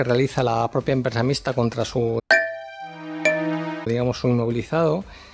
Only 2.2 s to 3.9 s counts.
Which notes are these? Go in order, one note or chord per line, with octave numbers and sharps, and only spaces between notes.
E5 G5 G6 A6 D7
E3 D#4
D#5 D7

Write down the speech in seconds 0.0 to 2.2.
realiza la propia empresa mixta contra su,